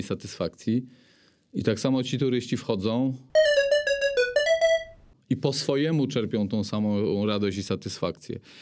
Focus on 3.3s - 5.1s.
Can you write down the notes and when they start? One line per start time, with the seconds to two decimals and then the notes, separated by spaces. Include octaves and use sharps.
3.35 D#5
3.45 D5
3.57 C#5
3.71 D5
3.87 C#5
4.01 C#5
4.17 B4
4.36 D5
4.46 E5
4.61 E5